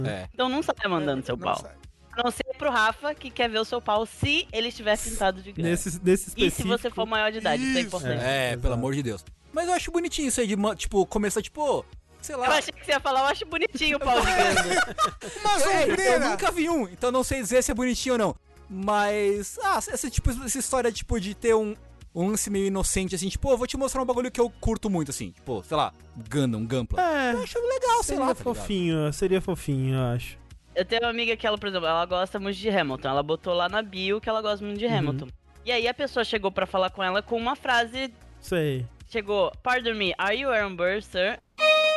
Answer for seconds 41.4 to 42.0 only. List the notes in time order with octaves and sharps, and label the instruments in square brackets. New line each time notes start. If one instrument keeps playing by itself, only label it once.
[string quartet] D#5 D#6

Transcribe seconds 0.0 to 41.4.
É. Então não saia mandando seu Não pau. sai. Não ser pro Rafa, que quer ver o seu pau se ele estiver pintado de grande. Nesse, nesse E se específico. você for maior de idade, isso é Isso. importante. É, Exato. pelo amor de Deus. Mas eu acho bonitinho isso aí de, tipo, começar, tipo, sei lá. Eu achei que você ia falar, eu acho bonitinho o pau de grande. Uma É, eu nunca vi um, então não sei dizer se é bonitinho ou não. Mas, ah, essa, tipo, essa história, tipo, de ter um, um lance meio inocente, assim, tipo, eu vou te mostrar um bagulho que eu curto muito, assim, tipo, sei lá, Gundam, Gunpla. É, Eu acho legal, sei seria lá. tá ligado? fofinho, seria fofinho, eu acho. Eu tenho uma amiga que ela, por exemplo, ela gosta muito de Hamilton. Ela botou lá na bio que ela gosta muito de Uhum. Hamilton. E aí a pessoa chegou pra falar com ela com uma frase. Sei. Chegou, pardon me, are you Aaron Burr, sir?